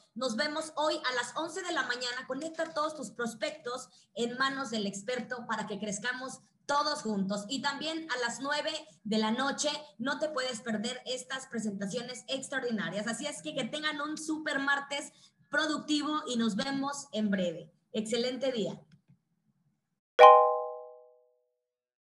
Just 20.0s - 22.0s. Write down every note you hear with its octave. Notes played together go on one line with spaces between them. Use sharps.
B4 D#5 G5 G#5 C6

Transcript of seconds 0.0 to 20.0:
Nos vemos hoy a las 11 de la mañana. Conecta todos tus prospectos en manos del experto para que crezcamos todos juntos. Y también a las 9 de la noche no te puedes perder estas presentaciones extraordinarias. Así es que que tengan un super martes productivo y nos vemos en breve. Excelente día.